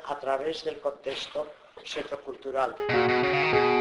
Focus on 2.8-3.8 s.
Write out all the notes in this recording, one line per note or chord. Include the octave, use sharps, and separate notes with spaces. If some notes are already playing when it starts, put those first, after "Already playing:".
Already playing: G#4
B2
A#2 F#4
B2
C#3
C#3
D#3
B2 G#4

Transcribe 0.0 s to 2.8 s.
a través del contexto sociocultural,